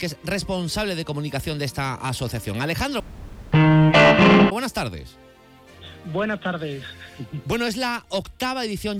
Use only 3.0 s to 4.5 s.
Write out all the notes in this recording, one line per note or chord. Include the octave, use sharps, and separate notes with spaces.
D#3 D#4
D#3 A3 D4 D5 E5
F3 G3 G#3 C4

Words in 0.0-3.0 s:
que es responsable de comunicación de esta asociación. Alejandro,